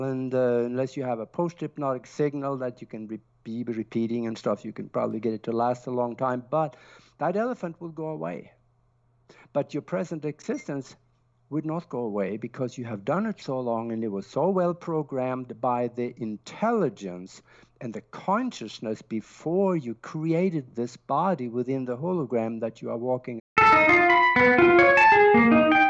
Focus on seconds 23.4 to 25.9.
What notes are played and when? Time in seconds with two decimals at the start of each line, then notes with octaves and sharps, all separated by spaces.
23.58 A4
23.72 D#4
23.89 F4
24.10 B5
24.36 B3
24.58 F4
24.79 C#5
24.97 A5
25.12 G#4
25.34 A#3
25.52 D#4
25.72 G5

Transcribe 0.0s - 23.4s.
And uh, unless you have a post hypnotic signal that you can re- be repeating and stuff, you can probably get it to last a long time. But that elephant will go away. But your present existence would not go away because you have done it so long and it was so well programmed by the intelligence and the consciousness before you created this body within the hologram that you are walking